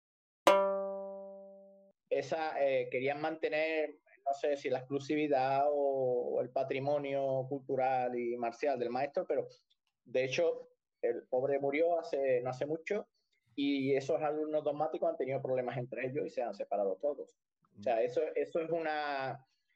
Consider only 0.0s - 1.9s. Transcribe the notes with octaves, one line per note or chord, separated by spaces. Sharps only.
G3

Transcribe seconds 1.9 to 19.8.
esa, eh, querían mantener, no sé si la exclusividad o, el patrimonio cultural y marcial del maestro, pero de hecho el pobre murió hace, no hace mucho y esos alumnos dogmáticos han tenido problemas entre ellos y se han separado todos. O sea, eso, eso es una...